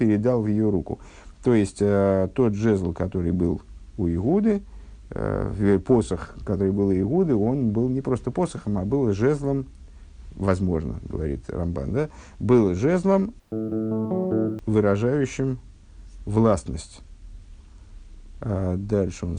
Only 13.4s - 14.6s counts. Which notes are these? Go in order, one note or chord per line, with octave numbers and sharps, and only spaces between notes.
A2
A2
A3
F#3
A2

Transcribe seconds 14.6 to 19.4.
выражающим властность. А дальше он